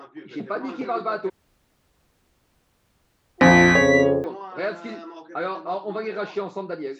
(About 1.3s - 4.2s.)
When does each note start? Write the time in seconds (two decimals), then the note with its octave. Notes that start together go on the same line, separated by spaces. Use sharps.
3.41 A#1 F2 C4 F4 B6
3.75 F2 C#3 C#5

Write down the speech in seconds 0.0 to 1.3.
Un vieux peut J'ai pas dit qu'il un parle pas à toi.